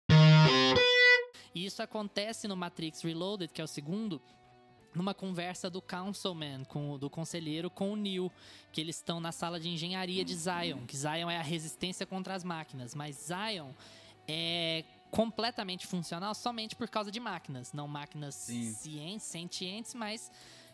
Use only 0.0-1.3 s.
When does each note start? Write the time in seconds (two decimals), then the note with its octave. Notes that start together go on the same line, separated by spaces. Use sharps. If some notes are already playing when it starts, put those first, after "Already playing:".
0.10 D#3
0.45 G4 C5
0.76 B4